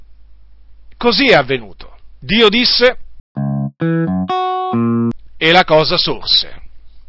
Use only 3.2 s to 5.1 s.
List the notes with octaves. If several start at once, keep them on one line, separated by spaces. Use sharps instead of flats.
C#2
E3
F#2
F#4
A#2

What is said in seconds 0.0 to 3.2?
così è avvenuto. Dio disse